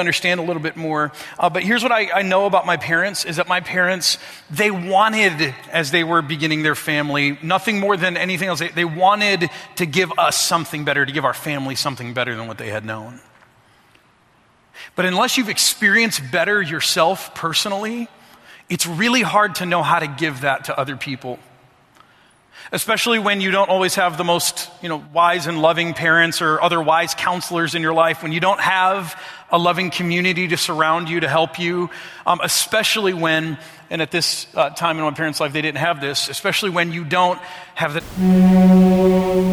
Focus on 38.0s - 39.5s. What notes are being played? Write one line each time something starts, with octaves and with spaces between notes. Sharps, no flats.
F#3